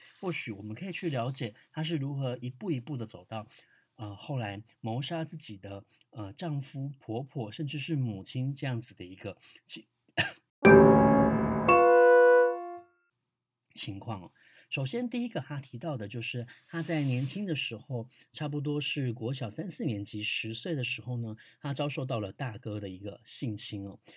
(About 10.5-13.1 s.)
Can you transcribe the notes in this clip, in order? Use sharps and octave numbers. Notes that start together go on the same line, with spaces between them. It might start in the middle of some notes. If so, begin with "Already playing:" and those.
D#1 A1 D2 C#4 G4
F4 B4 C#6 E7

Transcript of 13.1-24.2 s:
情况哦。首先，第一个他提到的就是他在年轻的时候，差不多是国小三四年级，十岁的时候呢，他遭受到了大哥的一个性侵哦。